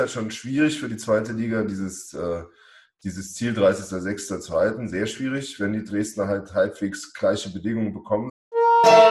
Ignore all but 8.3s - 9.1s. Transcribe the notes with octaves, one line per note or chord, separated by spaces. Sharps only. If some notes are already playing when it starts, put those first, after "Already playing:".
A#4
A3 E5